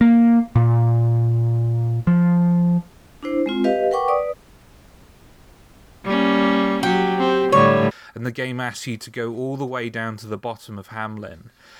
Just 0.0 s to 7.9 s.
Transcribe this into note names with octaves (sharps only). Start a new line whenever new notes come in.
A#3
A#2
F3
D4 E4 C5
G#3 C4 F4
G4 B4 D#5 F5
A#4 B4 F#5 G5 C#6 D6
B4 D5 D#6
G3 A#3 C#4
F#3 G4
C4
A2 D3 G3 C#5